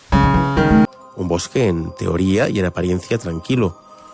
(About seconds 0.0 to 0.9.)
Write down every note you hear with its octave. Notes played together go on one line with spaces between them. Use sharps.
C#3 G3
D#3
E3
D#3 G3
A3